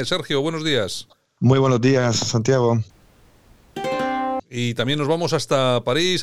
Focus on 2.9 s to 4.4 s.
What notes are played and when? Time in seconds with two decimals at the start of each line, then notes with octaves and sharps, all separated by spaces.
3.76 G4
3.84 C5
3.92 D4
3.99 C4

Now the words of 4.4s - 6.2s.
Y también nos vamos hasta París.